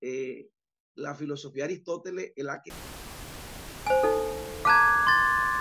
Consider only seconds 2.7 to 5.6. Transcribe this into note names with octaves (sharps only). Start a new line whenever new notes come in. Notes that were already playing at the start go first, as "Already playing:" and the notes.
C5 G#5
D#4 A4
F5 A5 A#5 D6 F#6 G#6
C6 A6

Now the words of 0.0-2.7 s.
eh, la filosofía de Aristóteles es la que